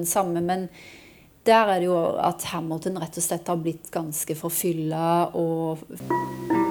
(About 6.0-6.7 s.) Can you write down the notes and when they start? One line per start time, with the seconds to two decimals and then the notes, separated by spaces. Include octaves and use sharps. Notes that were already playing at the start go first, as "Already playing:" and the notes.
Already playing: C2 C3
6.10 F4
6.50 B2 G3 E4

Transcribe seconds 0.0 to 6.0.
den samme, men der er det jo at Hamilton rett og slett har blitt ganske forfylla og